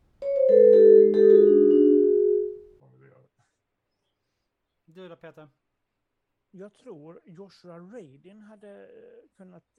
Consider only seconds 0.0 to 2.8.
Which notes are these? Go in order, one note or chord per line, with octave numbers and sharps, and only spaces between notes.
C#5
C5
G#3 A4 B4
D#4 G4 A4
G#3
G4 A4
D#4
F#4 G#4
D4
D4